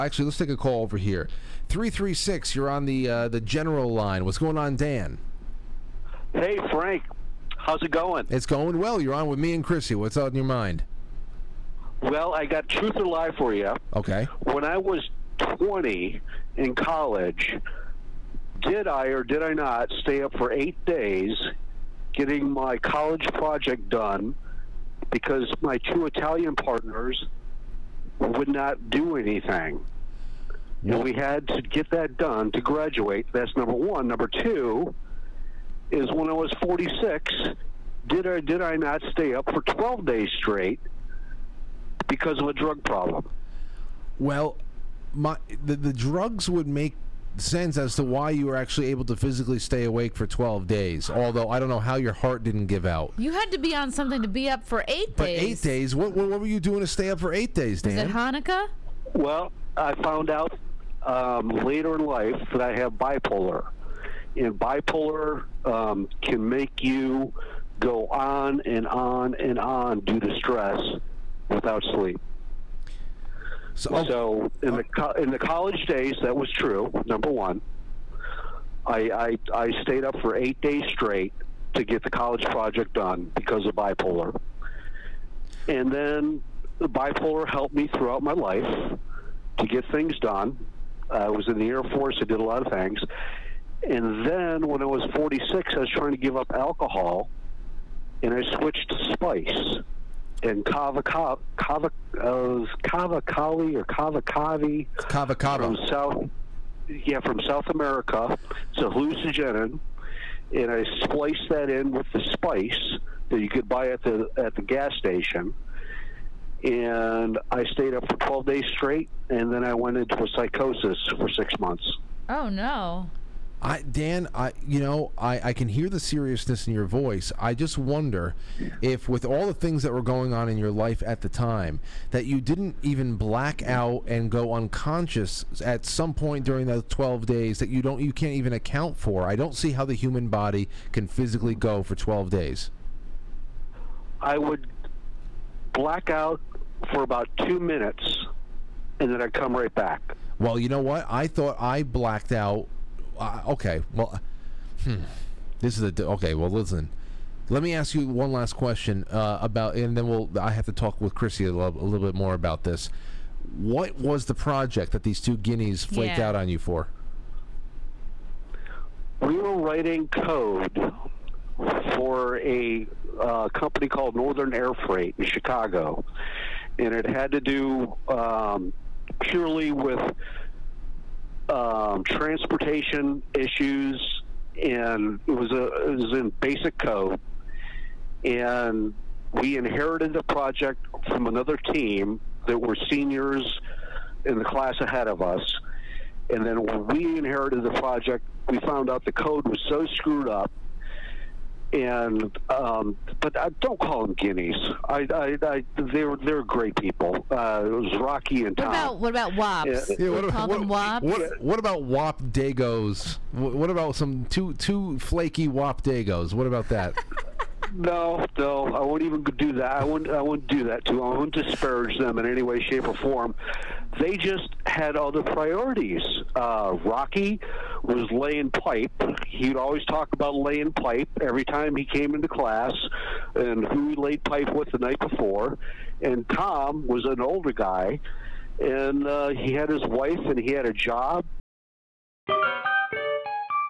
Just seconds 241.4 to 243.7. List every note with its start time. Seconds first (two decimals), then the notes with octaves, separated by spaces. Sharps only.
242.29 G4 D#5 D6
242.43 B3 C5 C#5 F6
242.65 G5 D#6 G6
242.93 A4 D5
243.26 G#5
243.50 D6